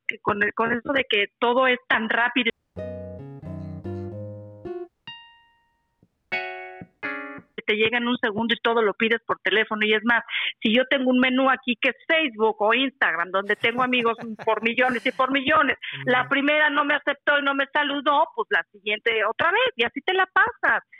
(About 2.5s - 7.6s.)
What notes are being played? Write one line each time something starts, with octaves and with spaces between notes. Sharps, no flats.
F#2 B3 D#5
C#3
F#2 D#3
G2 F4
G#2
F4 F#4
A#5
F#4 C#5 E5 F#5 G#5
C#4 D4 G#4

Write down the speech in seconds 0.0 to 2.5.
que con, el, con eso de que todo es tan rápido